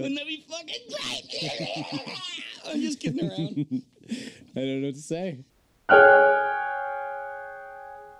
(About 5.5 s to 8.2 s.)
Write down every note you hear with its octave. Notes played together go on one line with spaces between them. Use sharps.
G#4 C#5 G5 F6 F#6